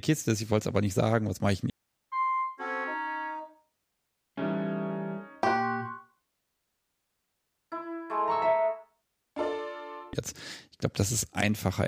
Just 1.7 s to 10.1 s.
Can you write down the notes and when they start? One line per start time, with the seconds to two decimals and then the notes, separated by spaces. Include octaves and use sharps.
2.12 C6
2.59 C4 C#4 F#4 A4
2.87 D#4
4.37 E3 G3 A3 C#4 D#4
5.43 A#2 G4 C6 C#6 F#6
7.72 E4
8.10 G#3 A3
8.28 A#5 C#6 E6
8.42 E5
9.36 D4 F4 A4 D5